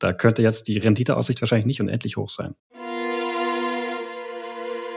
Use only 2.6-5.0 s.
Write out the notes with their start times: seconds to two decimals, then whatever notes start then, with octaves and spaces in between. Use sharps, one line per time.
2.77 B3 F4 A#4
4.05 A#3 F4 B4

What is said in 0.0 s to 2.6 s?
Da könnte jetzt die Renditeaussicht wahrscheinlich nicht unendlich hoch sein.